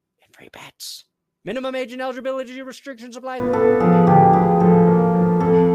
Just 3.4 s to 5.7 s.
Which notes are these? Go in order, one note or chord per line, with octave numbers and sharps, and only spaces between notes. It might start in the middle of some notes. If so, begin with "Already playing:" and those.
Already playing: A#2 B3 B4
B3 A4
F3 G#4
D2 G4
F3 G#4
F3 A4
A#3
F3
F2 A4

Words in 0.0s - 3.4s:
in free bets. Minimum age and eligibility restrictions apply.